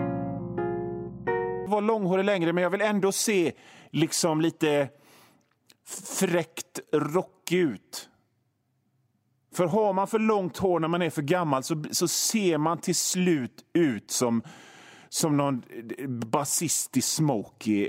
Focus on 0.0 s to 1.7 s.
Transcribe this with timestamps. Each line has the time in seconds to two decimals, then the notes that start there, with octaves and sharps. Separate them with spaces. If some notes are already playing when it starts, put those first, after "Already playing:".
Already playing: C2 A#2 F3 C#4 F4
0.58 F4 G#4
1.27 F#4 A#4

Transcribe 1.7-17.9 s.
vara långhårig längre, men jag vill ändå se liksom lite fräckt rockig ut. För har man för långt hår när man är för gammal så, så ser man till slut ut som, som någon basist i Smokey